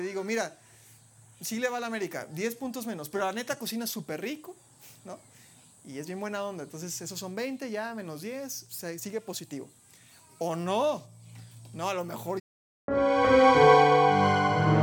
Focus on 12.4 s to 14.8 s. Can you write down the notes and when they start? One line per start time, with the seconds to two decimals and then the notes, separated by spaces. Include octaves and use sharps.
12.88 C#4 B4 G5 C#6
13.24 C4
13.55 D3
14.02 G2 C6 F#6
14.43 A2 D#3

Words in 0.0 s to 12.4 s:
digo, mira, sí le va a la América, 10 puntos menos, pero la neta cocina súper rico, ¿no? Y es bien buena onda, entonces esos son 20, ya menos 10, se sigue positivo. O no, no, a lo mejor